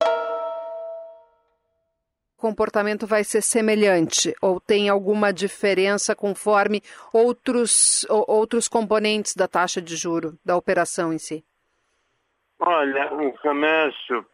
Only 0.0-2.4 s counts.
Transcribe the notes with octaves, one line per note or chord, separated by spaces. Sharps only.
A#4 E5